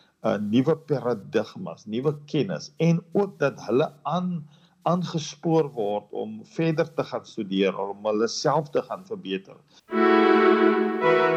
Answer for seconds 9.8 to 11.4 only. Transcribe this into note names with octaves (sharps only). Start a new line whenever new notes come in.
G#3 A3 E4 F#4 G4
E3 F#4 A#4 B4 E5